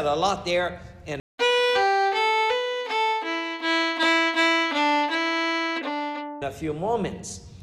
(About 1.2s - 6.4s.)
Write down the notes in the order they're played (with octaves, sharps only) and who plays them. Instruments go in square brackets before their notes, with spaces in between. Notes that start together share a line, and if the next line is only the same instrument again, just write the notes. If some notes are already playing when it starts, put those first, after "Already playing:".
[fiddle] B4
G4
A4
B4
A4
E4
E4
E4
E4
D4
E4
D4